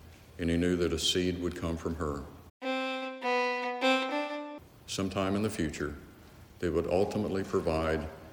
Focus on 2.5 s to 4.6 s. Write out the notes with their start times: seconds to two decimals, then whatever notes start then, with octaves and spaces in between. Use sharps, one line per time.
2.62 C4
3.22 B3
3.82 C4
4.11 D4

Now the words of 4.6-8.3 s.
sometime in the future that would ultimately provide